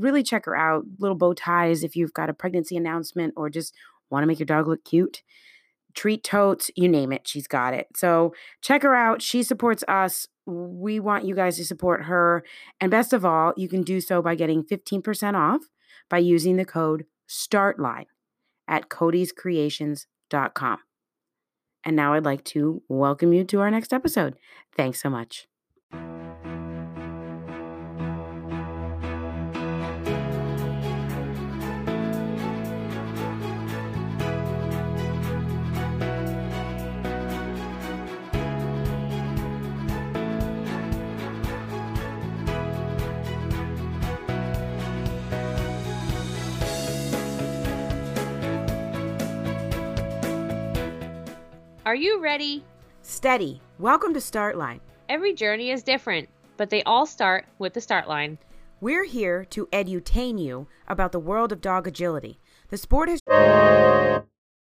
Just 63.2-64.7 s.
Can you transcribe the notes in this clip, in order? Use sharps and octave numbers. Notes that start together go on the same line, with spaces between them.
D2 G#2 D#4 C5 C#5 D#5